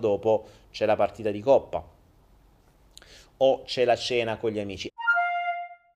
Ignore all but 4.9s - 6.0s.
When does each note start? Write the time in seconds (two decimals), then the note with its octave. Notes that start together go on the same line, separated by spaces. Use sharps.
4.98 A#5
5.06 F6
5.14 F5